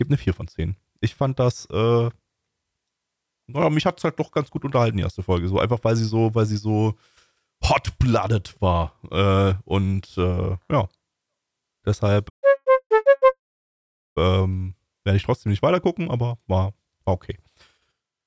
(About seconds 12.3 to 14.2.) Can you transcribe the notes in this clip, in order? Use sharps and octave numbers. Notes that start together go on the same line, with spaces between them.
C#5
C5
A4
C#5
C5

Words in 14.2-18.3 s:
ähm, werde ich trotzdem nicht weitergucken, aber war, okay.